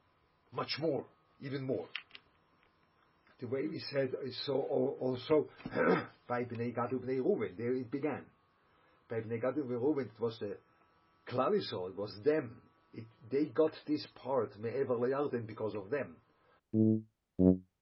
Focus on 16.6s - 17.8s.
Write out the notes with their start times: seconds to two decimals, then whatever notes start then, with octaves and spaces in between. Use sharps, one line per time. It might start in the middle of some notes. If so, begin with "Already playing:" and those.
16.73 A2
17.39 F#2